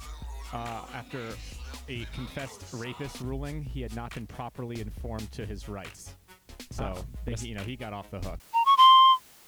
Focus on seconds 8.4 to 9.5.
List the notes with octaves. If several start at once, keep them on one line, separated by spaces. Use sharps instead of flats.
A#5
C#6
C6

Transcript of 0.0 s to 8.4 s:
Uh, after a confessed rapist ruling, he had not been properly informed to his rights. So, Oh, they- Mis- you know, he got off the hook.